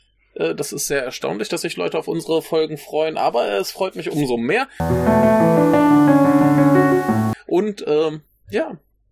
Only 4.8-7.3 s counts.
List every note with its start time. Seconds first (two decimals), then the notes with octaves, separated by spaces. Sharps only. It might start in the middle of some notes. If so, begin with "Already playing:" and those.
Already playing: E2
4.90 B2
5.07 A3
5.23 A3
5.40 E3
5.57 D4
5.73 D4
5.90 D3
6.08 C#4
6.24 D3
6.41 D3
6.58 C#4
6.75 F#4
6.92 F#4
7.08 A2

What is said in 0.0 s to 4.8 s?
Äh, das ist sehr erstaunlich, dass sich Leute auf unsere Folgen freuen, aber es freut mich umso mehr.